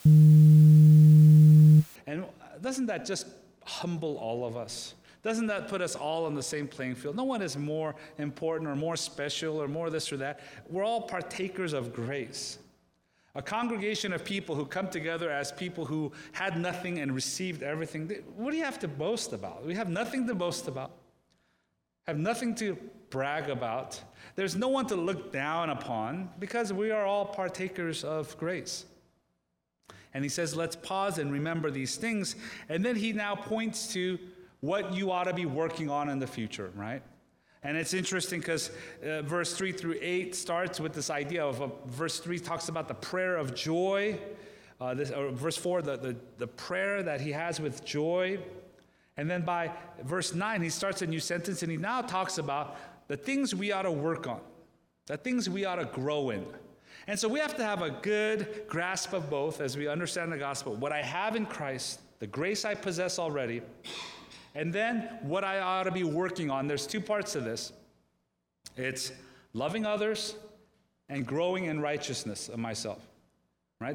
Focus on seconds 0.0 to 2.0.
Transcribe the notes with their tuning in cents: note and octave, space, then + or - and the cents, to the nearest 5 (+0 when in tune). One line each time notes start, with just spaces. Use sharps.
D#3 -25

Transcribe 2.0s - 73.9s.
And doesn't that just humble all of us? Doesn't that put us all on the same playing field? No one is more important or more special or more this or that. We're all partakers of grace. A congregation of people who come together as people who had nothing and received everything. What do you have to boast about? We have nothing to boast about, have nothing to brag about. There's no one to look down upon because we are all partakers of grace. And he says, let's pause and remember these things. And then he now points to what you ought to be working on in the future, right? And it's interesting because uh, verse 3 through 8 starts with this idea of uh, verse 3 talks about the prayer of joy. Uh, this, verse 4, the, the, the prayer that he has with joy. And then by verse 9, he starts a new sentence and he now talks about the things we ought to work on, the things we ought to grow in. And so we have to have a good grasp of both as we understand the gospel. What I have in Christ, the grace I possess already, and then what I ought to be working on. There's two parts to this it's loving others and growing in righteousness of myself. Right?